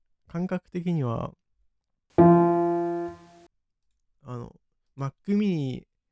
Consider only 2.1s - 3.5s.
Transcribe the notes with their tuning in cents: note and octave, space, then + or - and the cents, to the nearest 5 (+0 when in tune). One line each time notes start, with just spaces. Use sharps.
F3 -30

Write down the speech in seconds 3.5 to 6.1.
あの、Mac mini